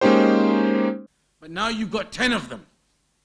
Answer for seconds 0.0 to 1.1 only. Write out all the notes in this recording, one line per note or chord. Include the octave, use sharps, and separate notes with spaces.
G#3 A#3 C#4 D#4 G4 C5